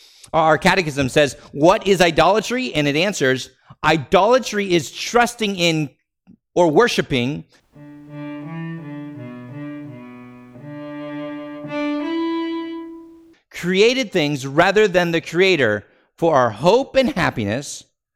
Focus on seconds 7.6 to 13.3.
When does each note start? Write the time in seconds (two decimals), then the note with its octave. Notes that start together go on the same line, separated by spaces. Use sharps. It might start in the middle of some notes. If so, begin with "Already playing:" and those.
7.74 D3
8.10 D3
8.45 E3
8.81 D3
9.17 B2
9.53 D3
9.89 B2
10.60 D3
11.67 D4
12.03 E4